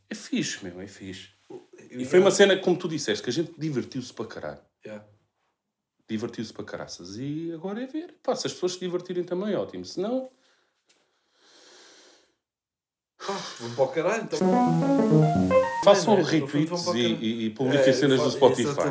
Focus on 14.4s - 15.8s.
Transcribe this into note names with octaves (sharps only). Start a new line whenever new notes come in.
F#3
B3
E3
C#4
A3
D#3
F5
F#2
C5
A#5